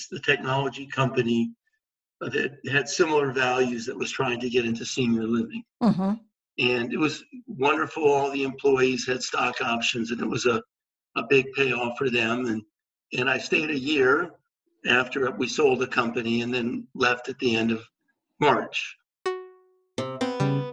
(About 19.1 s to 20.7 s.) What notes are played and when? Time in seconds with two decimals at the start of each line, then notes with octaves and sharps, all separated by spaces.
19.26 F#4
19.98 C3
20.21 B3 C4
20.40 C#3 G3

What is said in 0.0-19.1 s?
the technology company uh, that had similar values that was trying to get into senior living hmm and it was wonderful. All the employees had stock options, and it was a, a big payoff for them. And and I stayed a year after we sold the company, and then left at the end of March.